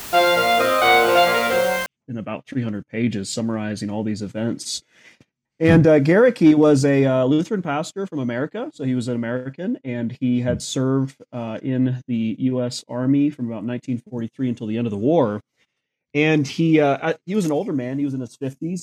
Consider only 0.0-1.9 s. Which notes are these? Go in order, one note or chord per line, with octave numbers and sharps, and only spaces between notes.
F3 F5
A#2 F5
C4 D#5
A#2 F#5
F3
F5
A#2
A#4
F#3 C5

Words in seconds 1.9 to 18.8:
in about 300 pages summarizing all these events. And uh, Gerecke was a uh, Lutheran pastor from America, so he was an American, and he had served uh, in the U.S. Army from about 1943 until the end of the war. And he uh, he was an older man; he was in his 50s.